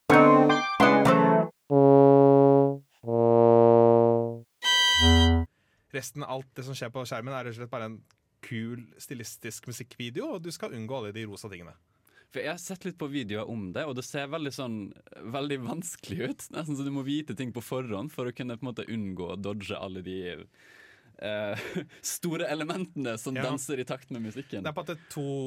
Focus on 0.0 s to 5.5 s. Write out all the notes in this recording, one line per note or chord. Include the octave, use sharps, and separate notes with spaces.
D3 B3 C4 D#4 F#5 C#6
G5 C6 D6
C#3 G#3 D4 E4 B4 F#5 C6
E3 F#3 A3 C5
C#3
A#2
B5 G6
E2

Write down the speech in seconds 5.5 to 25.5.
Resten av alt det som skjer på skjermen, er rett og slett bare en kul, stilistisk musikkvideo, og du skal unngå alle de rosa tingene. For Jeg har sett litt på videoer om det, og det ser veldig sånn Veldig vanskelig ut. Nesten så du må vite ting på forhånd for å kunne på en måte unngå å dodge alle de uh, store elementene som Ja. danser i takt med musikken. Det er på at det er to